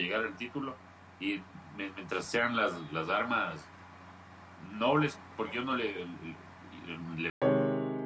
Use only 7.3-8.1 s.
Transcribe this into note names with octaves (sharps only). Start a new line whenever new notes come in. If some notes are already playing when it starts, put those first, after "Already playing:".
C3 D#3 G#3 C#5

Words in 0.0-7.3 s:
llegar al título y mientras sean las, las armas nobles, porque yo no le, le,